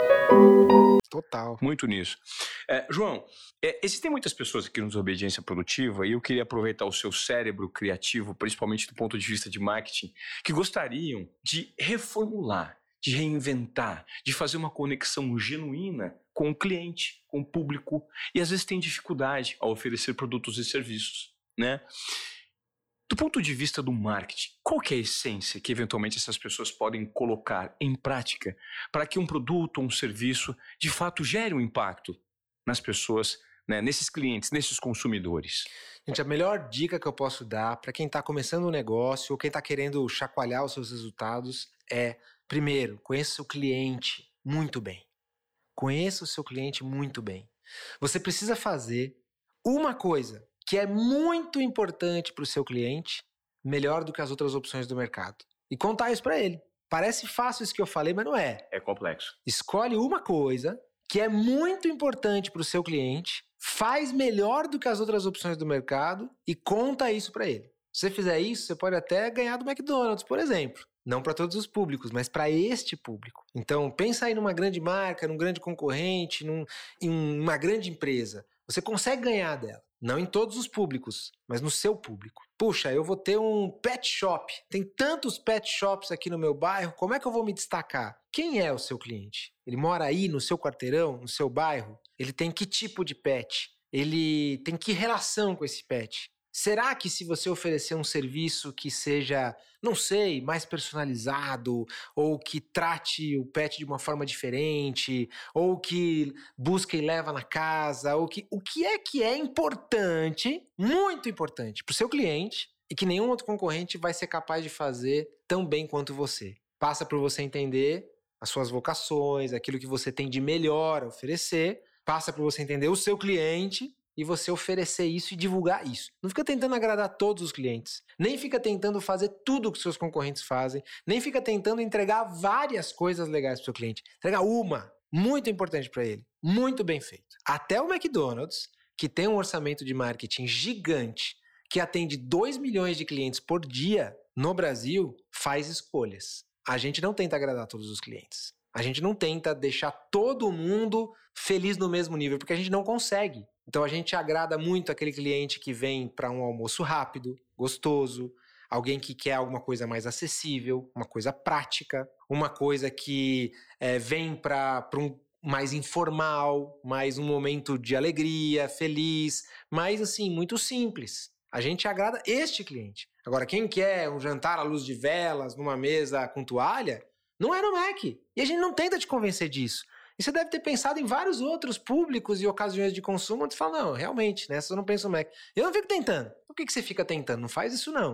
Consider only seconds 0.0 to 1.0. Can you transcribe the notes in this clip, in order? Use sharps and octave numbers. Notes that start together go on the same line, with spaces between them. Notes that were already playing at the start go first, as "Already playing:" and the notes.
Already playing: B4 D#5
C#5
G#3 B3 G4 B4 B5
G#3 B3 G4 B4 A#5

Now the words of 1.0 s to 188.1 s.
Total. Muito nisso. É, João, é, existem muitas pessoas aqui no Desobediência Produtiva e eu queria aproveitar o seu cérebro criativo, principalmente do ponto de vista de marketing, que gostariam de reformular, de reinventar, de fazer uma conexão genuína com o cliente, com o público, e às vezes tem dificuldade ao oferecer produtos e serviços, né? Do ponto de vista do marketing, qual é a essência que eventualmente essas pessoas podem colocar em prática para que um produto ou um serviço de fato gere um impacto nas pessoas, né, nesses clientes, nesses consumidores? Gente, a melhor dica que eu posso dar para quem está começando um negócio ou quem está querendo chacoalhar os seus resultados é, primeiro, conheça o cliente muito bem. Conheça o seu cliente muito bem. Você precisa fazer uma coisa que é muito importante para o seu cliente, melhor do que as outras opções do mercado. E contar isso para ele. Parece fácil isso que eu falei, mas não é. É complexo. Escolhe uma coisa que é muito importante para o seu cliente, faz melhor do que as outras opções do mercado e conta isso para ele. Se você fizer isso, você pode até ganhar do McDonald's, por exemplo. Não para todos os públicos, mas para este público. Então, pensa aí numa grande marca, num grande concorrente, num, em uma grande empresa. Você consegue ganhar dela. Não em todos os públicos, mas no seu público. Puxa, eu vou ter um pet shop. Tem tantos pet shops aqui no meu bairro, como é que eu vou me destacar? Quem é o seu cliente? Ele mora aí no seu quarteirão, no seu bairro? Ele tem que tipo de pet? Ele tem que relação com esse pet? Será que se você oferecer um serviço que seja, não sei, mais personalizado, ou que trate o pet de uma forma diferente, ou que busca e leva na casa, ou que o que é que é importante, muito importante para o seu cliente e que nenhum outro concorrente vai ser capaz de fazer tão bem quanto você? Passa por você entender as suas vocações, aquilo que você tem de melhor a oferecer, passa por você entender o seu cliente e você oferecer isso e divulgar isso. Não fica tentando agradar todos os clientes, nem fica tentando fazer tudo o que seus concorrentes fazem, nem fica tentando entregar várias coisas legais para o seu cliente. Entrega uma, muito importante para ele, muito bem feito. Até o McDonald's, que tem um orçamento de marketing gigante, que atende 2 milhões de clientes por dia no Brasil, faz escolhas. A gente não tenta agradar todos os clientes. A gente não tenta deixar todo mundo feliz no mesmo nível, porque a gente não consegue. Então a gente agrada muito aquele cliente que vem para um almoço rápido, gostoso, alguém que quer alguma coisa mais acessível, uma coisa prática, uma coisa que é, vem para um mais informal, mais um momento de alegria, feliz, mas assim, muito simples. A gente agrada este cliente. Agora, quem quer um jantar à luz de velas, numa mesa com toalha, não é no Mac. E a gente não tenta te convencer disso. E você deve ter pensado em vários outros públicos e ocasiões de consumo onde você fala, não, realmente, nessa eu não penso no Mac. Eu não fico tentando. Por que, que você fica tentando? Não faz isso não.